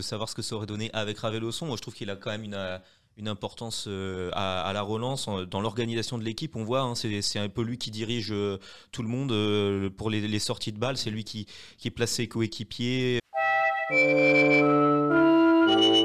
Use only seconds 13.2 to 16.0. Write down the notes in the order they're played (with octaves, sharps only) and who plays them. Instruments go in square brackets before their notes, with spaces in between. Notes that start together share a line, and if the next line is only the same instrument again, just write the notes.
[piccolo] E5 [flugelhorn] G5
[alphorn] D3 [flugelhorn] C5 [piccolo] D7
[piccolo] E6
[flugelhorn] E4 [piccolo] F6
[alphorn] A2 [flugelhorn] G4 [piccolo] F#7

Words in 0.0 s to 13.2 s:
savoir ce que ça aurait donné avec Raveloson. Moi, je trouve qu'il a quand même une, euh, une importance euh, à, à la relance dans l'organisation de l'équipe. On voit, hein, c'est un peu lui qui dirige euh, tout le monde euh, pour les, les sorties de balles. C'est lui qui, qui place ses coéquipiers,